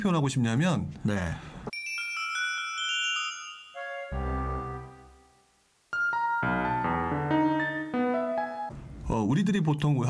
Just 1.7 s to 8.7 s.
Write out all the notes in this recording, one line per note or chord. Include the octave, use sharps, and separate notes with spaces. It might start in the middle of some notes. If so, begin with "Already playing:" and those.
D7
E7
F6
E6
F#6
F6
G7
F7
F7
D#6
C#5 F5
C2 B3 G4
F6
A#5
B1
A5
E2
D3
D#4
A6
B3
E5
G#5